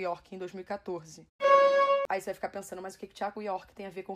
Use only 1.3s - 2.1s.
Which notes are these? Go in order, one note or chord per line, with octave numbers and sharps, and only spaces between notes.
C#5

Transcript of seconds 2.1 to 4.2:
Aí você vai ficar pensando, mas o que, que Thiago York tem a ver com